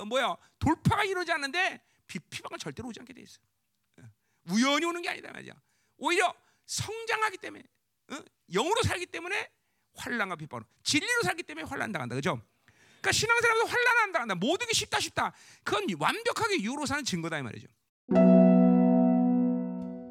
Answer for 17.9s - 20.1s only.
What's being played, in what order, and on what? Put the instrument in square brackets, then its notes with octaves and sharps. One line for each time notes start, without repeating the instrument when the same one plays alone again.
[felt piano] F#3 E5 [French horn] B3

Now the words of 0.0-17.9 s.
뭐야 돌파가 이루어지지 않는데 핍박은 절대로 오지 않게 돼 있어. 어. 우연히 오는 게 아니다 말이야. 오히려 성장하기 때문에 어? 영으로 살기 때문에 환란과 핍박으로 진리로 살기 때문에 환란 당한다. 그죠? 그러니까 신앙생활에서 환란 안 당한다. 모든 게 쉽다 쉽다. 그건 완벽하게 육으로 사는 증거다 이 말이죠.